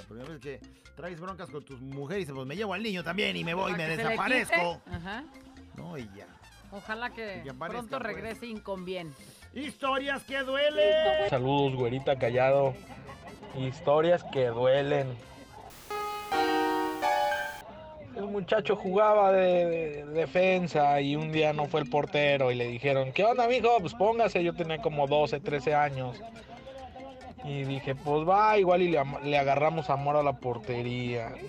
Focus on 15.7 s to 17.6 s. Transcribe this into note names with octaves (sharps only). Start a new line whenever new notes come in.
G#4
D#4 F#4 A#4 G5
D5 F#5 G#5 A5
G6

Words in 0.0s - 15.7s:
Porque a veces que traes broncas con tus mujeres y dices, pues me llevo al niño también y me voy, Para me desaparezco. Ajá. No, y ya. Ojalá que Que aparezca, pronto pues. regrese bien. Historias que duelen. Saludos, güerita callado. Historias que duelen.